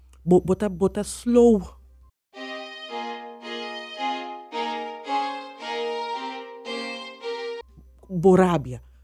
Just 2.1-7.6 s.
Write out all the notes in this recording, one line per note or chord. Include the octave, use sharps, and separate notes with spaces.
C4 G4 D#5
A#3 F4 G#4
A#3 F4 G#4 D#5
C4 F4 G#4
A#3 D#4 G#4 A#4
C#4 G#4 C5
A#3 D#4 G#4 A#4
C4 G4
A#3 C#4 G4 C5
C4 G4 A#4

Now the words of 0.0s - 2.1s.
bo bota bota slow